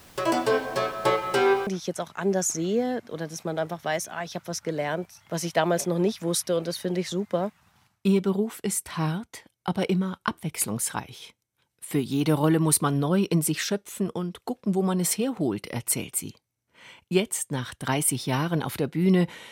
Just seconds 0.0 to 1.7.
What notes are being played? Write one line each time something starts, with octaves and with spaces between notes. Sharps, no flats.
F#3
E4
B3 D4
A3 C4
F#3 A3
F#3 A3
G3 B3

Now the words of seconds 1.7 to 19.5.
die ich jetzt auch anders sehe oder dass man einfach weiß, ah, ich habe was gelernt, was ich damals noch nicht wusste und das finde ich super. Ihr Beruf ist hart, aber immer abwechslungsreich. Für jede Rolle muss man neu in sich schöpfen und gucken, wo man es herholt, erzählt sie. Jetzt, nach 30 Jahren auf der Bühne,